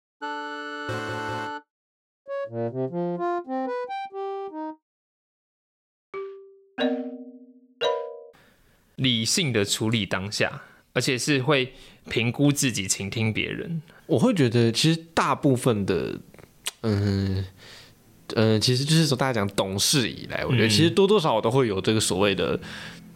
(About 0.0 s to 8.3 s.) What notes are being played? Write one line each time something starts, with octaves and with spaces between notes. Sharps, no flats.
D4 A4 F#6
A2 F#4 C5
C#5
A#2
C3
F3
F4
C4
B4
G5
G4
D#4
G4
B3 C4 A#4 D5 D#5
A#4 B4 C#5 D#5 F5 B5